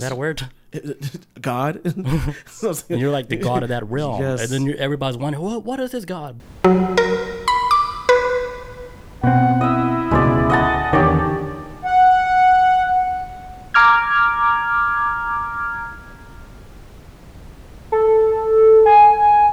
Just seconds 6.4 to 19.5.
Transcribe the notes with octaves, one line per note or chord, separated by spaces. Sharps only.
F#3
A#4
B5
D6
B4
B2 C4 F#5
E4 D#5 E5
D1 C#2 B2 G#3 D5
D#5 F#5 A5
E2 D3 D#3 G4 C#5 D5
F#5
A#5 D6 F6 G#6
A4
G#5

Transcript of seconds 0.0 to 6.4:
Is that a word? God. And you're like the god of that realm, Yes. and then you're, everybody's wondering, what, what is this god?